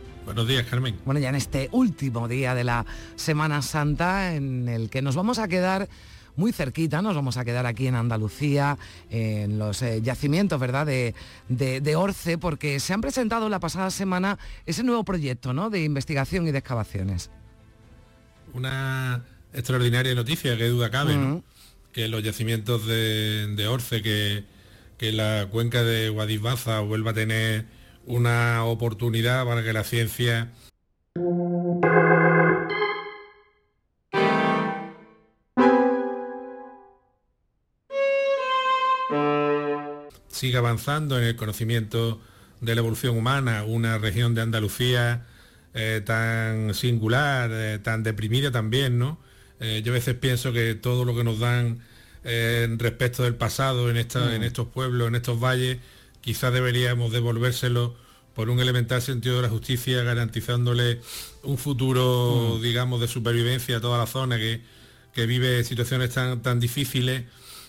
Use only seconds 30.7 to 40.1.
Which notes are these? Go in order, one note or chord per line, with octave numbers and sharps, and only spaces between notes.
F3
E3 F#4 G#4 C5
G#4 C6
C3 D#3 E3 G3 A3 G4
B3 C4 G4 B4 G#5
C#5
C5
D3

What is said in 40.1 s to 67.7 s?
siga avanzando en el conocimiento de la evolución humana, una región de Andalucía eh, tan singular, eh, tan deprimida también, ¿no? Eh, yo a veces pienso que todo lo que nos dan respecto del pasado en, esta- en estos pueblos, en estos valles, quizás deberíamos devolvérselo por un elemental sentido de la justicia, garantizándole un futuro, digamos, de supervivencia a toda la zona que, que vive situaciones tan, tan difíciles,